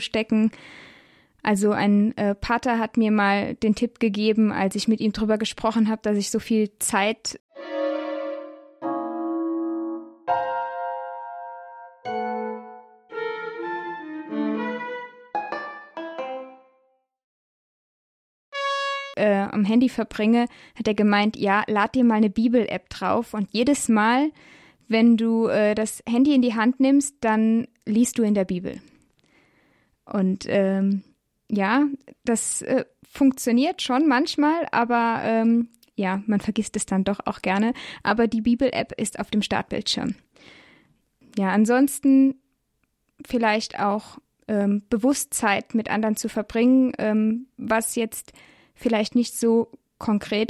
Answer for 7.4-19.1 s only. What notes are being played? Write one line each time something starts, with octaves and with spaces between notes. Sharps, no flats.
D#4 F4 C#5 D5 E5
A#3 C#4 D#4 E4
C5 F5 G#5 A#5
A3 A4 B4 F#5
A4 A#4
F4 A5
D#4
A3 D4
B4
G#5
D5
E4
C4
C#5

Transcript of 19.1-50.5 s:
äh, am Handy verbringe, hat er gemeint, ja, lad dir mal eine Bibel-App drauf und jedes Mal, wenn du äh, das Handy in die Hand nimmst, dann liest du in der Bibel. Und ähm, ja, das äh, funktioniert schon manchmal, aber ähm, ja, man vergisst es dann doch auch gerne. Aber die Bibel-App ist auf dem Startbildschirm. Ja, ansonsten vielleicht auch ähm, Bewusstsein mit anderen zu verbringen, ähm, was jetzt vielleicht nicht so konkret